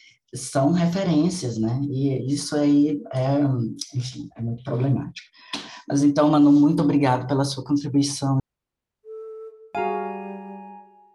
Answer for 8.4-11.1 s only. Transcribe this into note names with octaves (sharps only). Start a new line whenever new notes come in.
A4
G3 F#4 G#4 F5 G#5 A#5